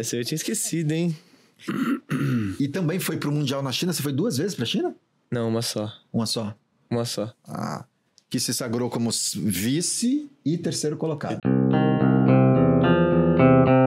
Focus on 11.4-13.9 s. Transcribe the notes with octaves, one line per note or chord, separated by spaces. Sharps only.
C2
D#3
C2
C3
E2
F3
E2
C3
C3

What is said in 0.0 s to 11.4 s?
Essa eu tinha esquecido, hein? E também foi pro Mundial na China. Você foi duas vezes pra China? Não, uma só. Uma só. Uma só. Ah, que se sagrou como vice e terceiro E colocado.